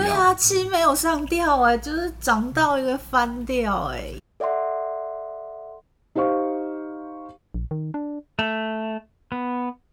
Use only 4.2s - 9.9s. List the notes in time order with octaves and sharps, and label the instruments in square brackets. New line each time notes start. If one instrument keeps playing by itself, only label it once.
[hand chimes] A4 D5 E5 F#5 C6
[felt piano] D#4 G4 C5 F5 C#6
[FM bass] A#1
D#3
D4
[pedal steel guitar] A3
B3